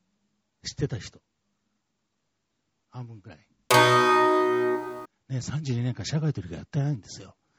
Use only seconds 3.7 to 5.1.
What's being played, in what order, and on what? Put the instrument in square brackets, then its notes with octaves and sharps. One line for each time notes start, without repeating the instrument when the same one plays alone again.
[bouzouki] B2 D#4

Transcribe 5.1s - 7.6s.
ね、32年間社会と理科やってないんですよ。